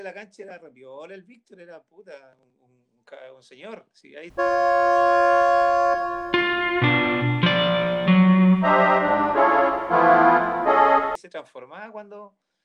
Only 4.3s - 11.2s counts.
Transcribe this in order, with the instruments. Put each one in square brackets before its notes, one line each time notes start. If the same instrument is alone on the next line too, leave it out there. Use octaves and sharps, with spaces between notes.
[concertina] F4 C#5
[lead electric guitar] F4
B2 D4
F3 D5
F#3
[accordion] D4 G4 C5 D#5 E5 A#5
G#2 D4
C#4 E4 F4 G#4 A4 C#5
E3 F3 A3 B3 E4 F4
C#4 G#4 A4 D#5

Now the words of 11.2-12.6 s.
se transformaba cuando